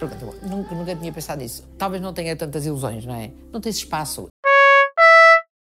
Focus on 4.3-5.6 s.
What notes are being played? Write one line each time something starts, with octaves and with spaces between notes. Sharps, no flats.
C#5
E5